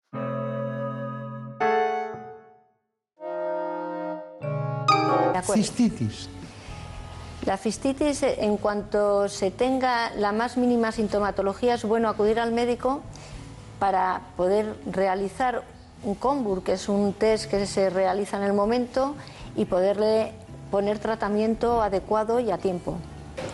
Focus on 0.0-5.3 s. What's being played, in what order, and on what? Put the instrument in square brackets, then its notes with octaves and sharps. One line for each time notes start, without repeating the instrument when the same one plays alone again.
[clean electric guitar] C3 A3 C4 [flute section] C#5 B5 D#6
[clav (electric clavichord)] A3 G#4 A4 [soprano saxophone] F#5
[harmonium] F3 D#4
[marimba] B2 D3 D5 [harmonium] G#3 C#4
[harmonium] D#3 [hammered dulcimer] D#4 G4 G#4 [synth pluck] D#6 D7
[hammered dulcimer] F3 B3 C#4 [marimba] E4 [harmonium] G#4 C#5 D#5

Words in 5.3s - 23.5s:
Cistitis. La cistitis, en cuanto se tenga la más mínima sintomatología, es bueno acudir al médico para poder realizar un COMBUR, que es un test que se realiza en el momento, y poderle poner tratamiento adecuado y a tiempo.